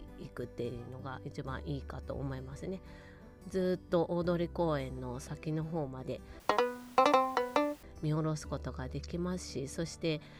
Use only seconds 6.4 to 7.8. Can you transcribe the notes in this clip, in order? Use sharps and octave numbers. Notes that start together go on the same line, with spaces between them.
G#3
B3
C4
D4
C4
B3
D4